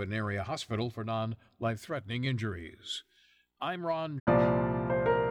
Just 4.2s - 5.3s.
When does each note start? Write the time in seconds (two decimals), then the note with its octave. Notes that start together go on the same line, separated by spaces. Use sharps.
4.27 C2 A#2 F3 D5
4.90 C5
5.06 A#4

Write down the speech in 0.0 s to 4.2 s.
an area hospital for non life threatening injuries. I'm Ron